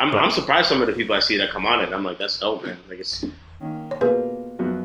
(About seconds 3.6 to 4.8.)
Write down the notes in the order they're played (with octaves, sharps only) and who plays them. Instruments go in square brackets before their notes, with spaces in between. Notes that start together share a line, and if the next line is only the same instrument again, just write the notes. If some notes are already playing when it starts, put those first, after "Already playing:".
Already playing: [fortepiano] D#3 A#3 C#4
[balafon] C#5
[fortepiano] B2 A#3 F4 [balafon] G#4 B4
[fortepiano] F#2 F3 B3 F#4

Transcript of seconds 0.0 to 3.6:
I'm, But- I'm surprised some of the people I see that come on it. I'm like, that's dope, man. Like it's,